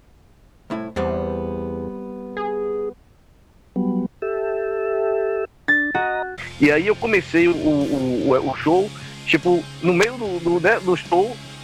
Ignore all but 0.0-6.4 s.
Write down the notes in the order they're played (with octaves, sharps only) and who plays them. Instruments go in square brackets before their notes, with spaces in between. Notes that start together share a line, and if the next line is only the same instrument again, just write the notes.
[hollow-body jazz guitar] C2 A2 E4
[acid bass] E2 [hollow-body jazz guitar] G3 B3 C4
[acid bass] G#4
[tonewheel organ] F#3 G3 B3
G4 A4 E5
[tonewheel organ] D4 [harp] A6
[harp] F#4 [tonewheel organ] D#5 A#5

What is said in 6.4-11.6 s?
E aí eu comecei o, o, o, o show, tipo, no meio do, do, né, do show,